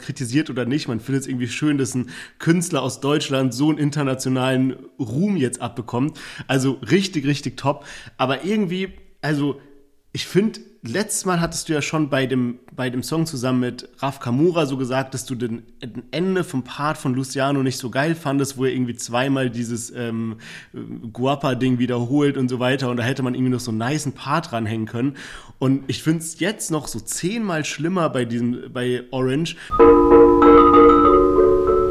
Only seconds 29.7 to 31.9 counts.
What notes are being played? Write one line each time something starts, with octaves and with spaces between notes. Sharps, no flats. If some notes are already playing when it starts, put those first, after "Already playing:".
Already playing: D#6
D4 F4 A#4
D4 F4 A#4
D4 F4 A#4 E6
D#6
D4 F4 A#4 D#6
E6
F#4 A4 C#5 D#6
F#4 A4 C#5
F#4 A4 C#5 E6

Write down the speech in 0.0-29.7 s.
kritisiert oder nicht. Man findet es irgendwie schön, dass ein Künstler aus Deutschland so einen internationalen Ruhm jetzt abbekommt. Also richtig, richtig top. Aber irgendwie, also ich finde, letztes Mal hattest du ja schon bei dem, bei dem Song zusammen mit Raf Kamura so gesagt, dass du den, den Ende vom Part von Luciano nicht so geil fandest, wo er irgendwie zweimal dieses ähm, Guapa-Ding wiederholt und so weiter. Und da hätte man irgendwie noch so einen niceen Part ranhängen können. Und ich finde es jetzt noch so zehnmal schlimmer bei diesem, bei Orange,